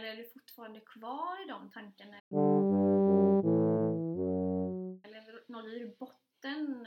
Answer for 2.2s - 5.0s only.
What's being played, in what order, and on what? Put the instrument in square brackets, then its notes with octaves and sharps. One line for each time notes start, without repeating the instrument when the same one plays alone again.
[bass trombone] D3 [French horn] G3
[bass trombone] G2
F#2
[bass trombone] A2 [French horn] E3
[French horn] E3
[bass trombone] F#2 [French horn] F#3